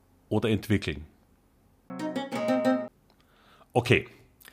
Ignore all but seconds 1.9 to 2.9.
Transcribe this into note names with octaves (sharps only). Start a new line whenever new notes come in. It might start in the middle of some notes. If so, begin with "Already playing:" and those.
Already playing: C3 F#3
D#4
C#4
A#2 G#3 C#4
C4
C4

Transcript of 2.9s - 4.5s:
Okay.